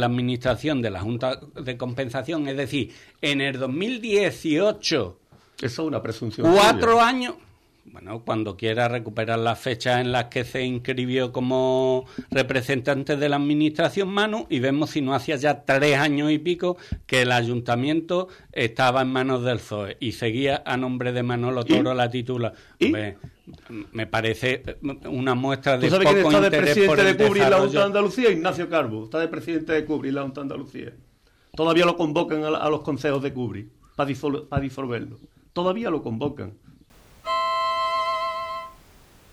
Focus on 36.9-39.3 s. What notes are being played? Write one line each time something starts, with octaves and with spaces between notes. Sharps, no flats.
E5 C6